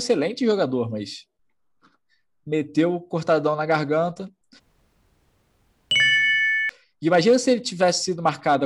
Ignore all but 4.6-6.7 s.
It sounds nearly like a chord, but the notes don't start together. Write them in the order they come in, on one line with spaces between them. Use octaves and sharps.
F#7 C#7 A6